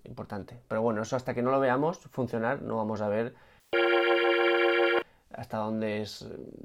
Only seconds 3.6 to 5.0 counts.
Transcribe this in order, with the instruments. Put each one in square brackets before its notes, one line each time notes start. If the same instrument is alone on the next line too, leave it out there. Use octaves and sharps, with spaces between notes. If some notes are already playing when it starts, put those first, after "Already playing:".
[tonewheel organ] F4 A#4 C#5 G5